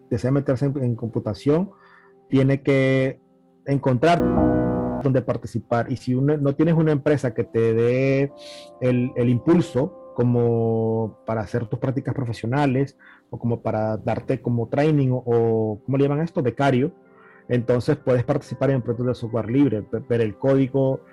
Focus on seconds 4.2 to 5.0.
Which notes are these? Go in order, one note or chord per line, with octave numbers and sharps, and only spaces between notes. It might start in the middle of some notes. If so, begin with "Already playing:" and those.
Already playing: B1 F3 B4
B1